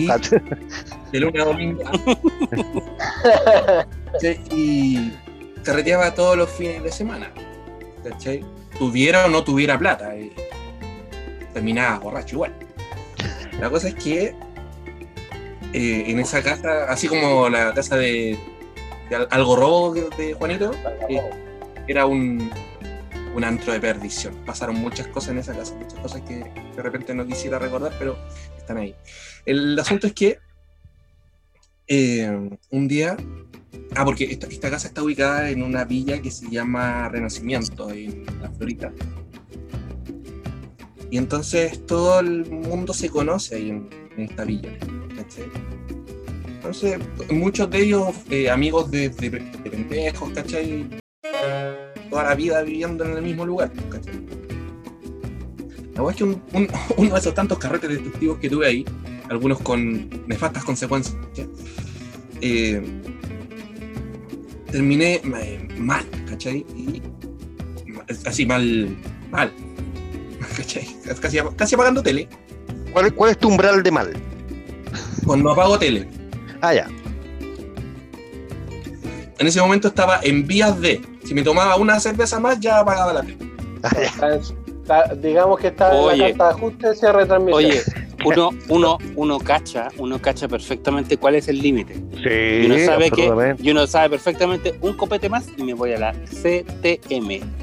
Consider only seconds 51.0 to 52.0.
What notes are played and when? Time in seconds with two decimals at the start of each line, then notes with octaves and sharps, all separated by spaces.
51.24 D#4
51.33 C#4
51.42 C#3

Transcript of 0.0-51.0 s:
Sí. De lunes a domingo. Sí, y carreteaba todos los fines de semana. ¿Cachai? Tuviera o no tuviera plata. eh, terminaba borracho igual. La cosa es que eh, en esa casa, así como la casa de, de Al- Algo Robo de, Juanito, eh, era un, un antro de perdición. Pasaron muchas cosas en esa casa, muchas cosas que de repente no quisiera recordar, pero están ahí. El asunto es que un día. Ah, porque esta, casa está ubicada en una villa que se llama Renacimiento, en la Florida. Y entonces todo el mundo se conoce ahí en, esta villa. ¿cachai? Entonces, muchos de ellos eh, amigos de, de- de pendejos, ¿cachai?